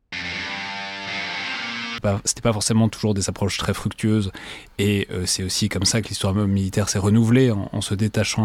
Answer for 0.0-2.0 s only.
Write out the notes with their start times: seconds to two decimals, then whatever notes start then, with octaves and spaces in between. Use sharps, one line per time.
0.13 F2
0.24 F2
0.33 G2
1.07 F2
1.13 G2
1.23 F2
1.34 G2
1.43 C3
1.54 A#2